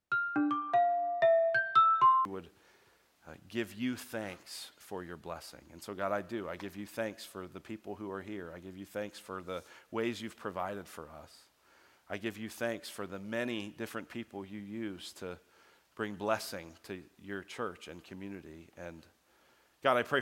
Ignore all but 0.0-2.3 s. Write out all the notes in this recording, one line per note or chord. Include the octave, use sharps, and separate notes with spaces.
F6
D4
D6
F5
E5
G6
E6
C6